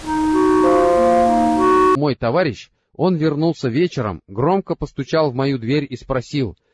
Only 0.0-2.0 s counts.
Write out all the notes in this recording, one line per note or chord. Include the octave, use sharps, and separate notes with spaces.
D#4
F#4
F3
A#3
D#4
F#4